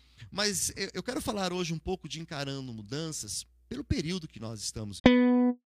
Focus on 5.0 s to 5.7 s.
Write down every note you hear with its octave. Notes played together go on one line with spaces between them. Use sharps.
B3